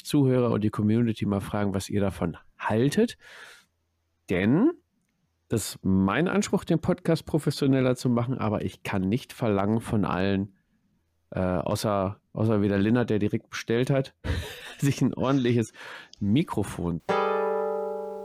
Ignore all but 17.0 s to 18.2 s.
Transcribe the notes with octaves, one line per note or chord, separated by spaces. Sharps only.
G3 G#4 A4 B4 D5 D#5